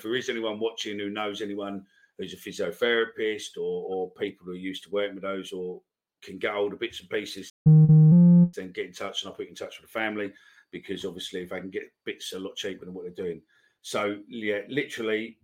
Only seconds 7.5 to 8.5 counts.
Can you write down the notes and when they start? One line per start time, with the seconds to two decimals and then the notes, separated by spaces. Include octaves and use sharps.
7.66 D#3
7.89 D#3
8.12 F3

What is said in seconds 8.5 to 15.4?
then get in touch and I'll put you in touch with the family because obviously if I can get bits a lot cheaper than what they're doing. So yeah, literally